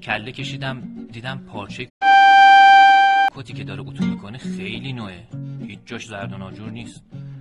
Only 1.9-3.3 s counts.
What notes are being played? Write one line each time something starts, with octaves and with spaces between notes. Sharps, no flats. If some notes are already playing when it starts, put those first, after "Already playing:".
G5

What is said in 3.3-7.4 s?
کتی که داره اتو می‌کنه خیلی نوعه. هیچ جاش زرد و ناجور نیست.